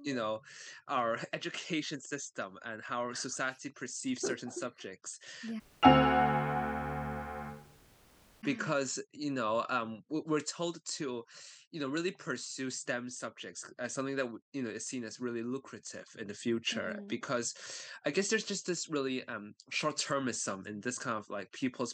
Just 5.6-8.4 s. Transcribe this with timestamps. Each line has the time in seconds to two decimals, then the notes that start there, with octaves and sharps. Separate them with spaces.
5.83 D2 C4 F#5 G#5 E6 F7